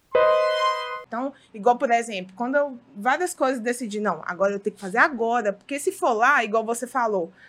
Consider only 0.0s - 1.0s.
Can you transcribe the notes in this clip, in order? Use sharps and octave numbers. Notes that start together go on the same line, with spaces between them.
B4 C5 D#5 C6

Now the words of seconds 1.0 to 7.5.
Então, igual, por exemplo, quando eu várias coisas decidi, não, agora eu tenho que fazer agora, porque se for lá, igual você falou,